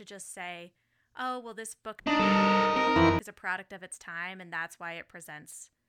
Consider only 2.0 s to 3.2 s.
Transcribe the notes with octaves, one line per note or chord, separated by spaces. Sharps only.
D4 D#4
G3 A4 A#4
C4 A#4
F2 E3 E4